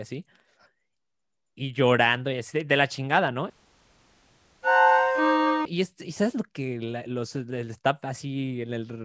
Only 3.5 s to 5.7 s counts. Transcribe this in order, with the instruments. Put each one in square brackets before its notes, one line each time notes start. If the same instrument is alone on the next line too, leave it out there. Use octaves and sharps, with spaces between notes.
[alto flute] C5 [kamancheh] F#5 A#5 [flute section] A5 F#6
[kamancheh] D#4 [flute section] D6